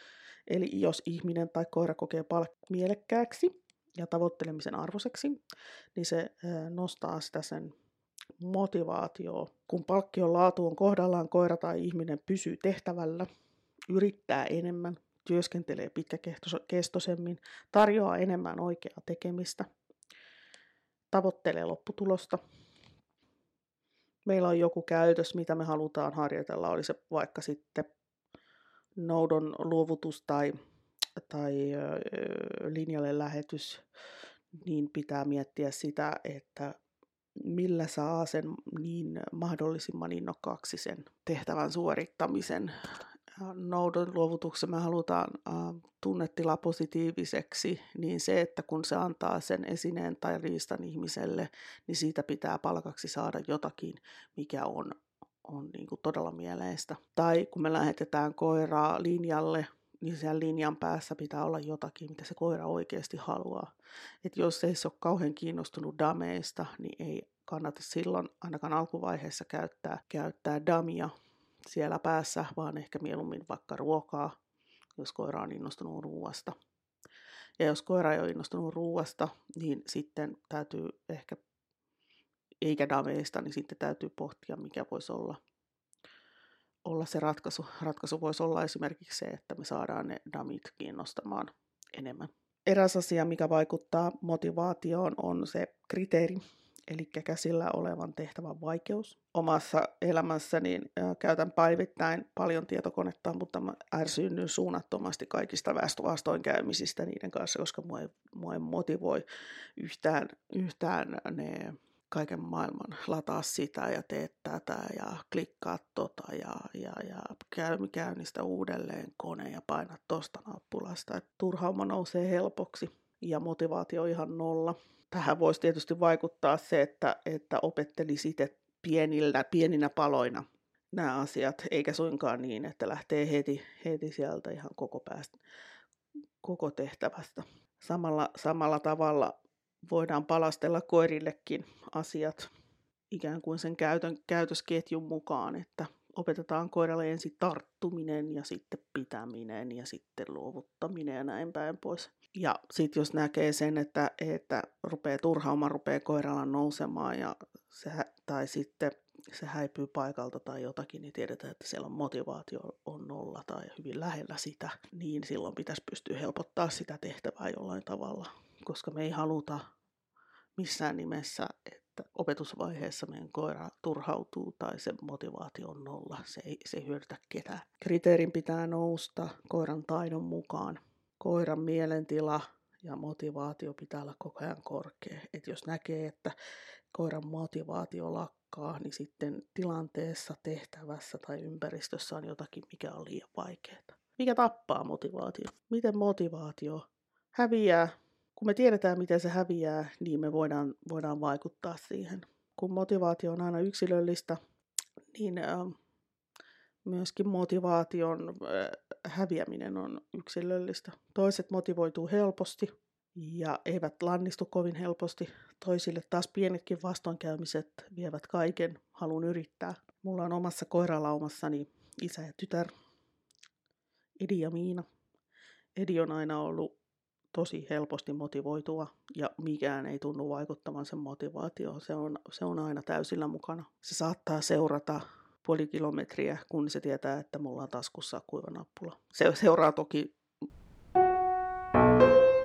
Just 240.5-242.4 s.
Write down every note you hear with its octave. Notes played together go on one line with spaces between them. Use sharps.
F#4
B1
C5